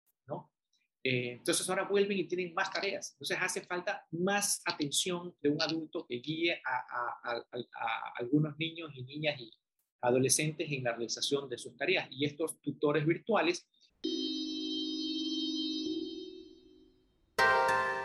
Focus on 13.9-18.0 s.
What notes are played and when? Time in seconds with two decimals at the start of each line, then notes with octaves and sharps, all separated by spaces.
14.04 C4 D#4 E4 F#4
17.38 G4 A#4 C5 E5
17.68 A5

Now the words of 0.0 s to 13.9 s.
¿no? Eh, entonces ahora vuelven y tienen más tareas. Entonces hace falta más atención de un adulto que guíe a, algunos niños y niñas y adolescentes en la realización de sus tareas. Y estos tutores virtuales